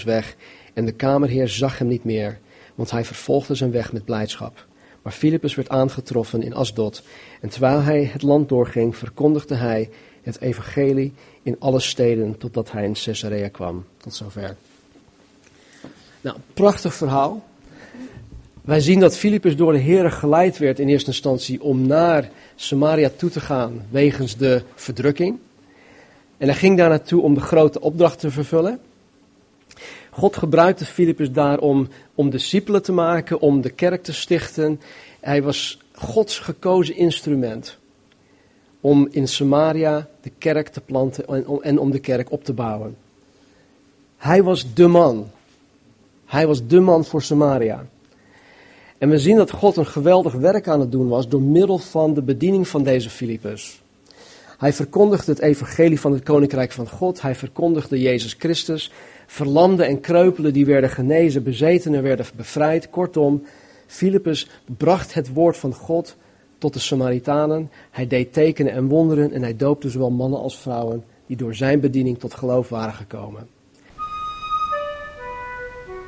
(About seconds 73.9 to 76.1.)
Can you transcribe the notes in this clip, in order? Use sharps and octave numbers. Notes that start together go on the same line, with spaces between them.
D#6
D5
B4
F#4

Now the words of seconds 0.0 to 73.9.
weg, en de kamerheer zag hem niet meer, want hij vervolgde zijn weg met blijdschap. Maar Filippus werd aangetroffen in Asdod, en terwijl hij het land doorging, verkondigde hij het evangelie in alle steden, totdat hij in Caesarea kwam. Tot zover. Nou, prachtig verhaal. Wij zien dat Filippus door de Heer geleid werd in eerste instantie om naar Samaria toe te gaan wegens de verdrukking. En hij ging daar naartoe om de grote opdracht te vervullen. God gebruikte Filippus daar om, om discipelen te maken, om de kerk te stichten. Hij was Gods gekozen instrument om in Samaria de kerk te planten en om, en om de kerk op te bouwen. Hij was de man. Hij was de man voor Samaria. En we zien dat God een geweldig werk aan het doen was door middel van de bediening van deze Filippus. Hij verkondigde het evangelie van het koninkrijk van God. Hij verkondigde Jezus Christus. Verlamden en kreupelen die werden genezen, bezetenen werden bevrijd. Kortom, Filippus bracht het woord van God tot de Samaritanen. Hij deed tekenen en wonderen en hij doopte zowel mannen als vrouwen die door zijn bediening tot geloof waren gekomen.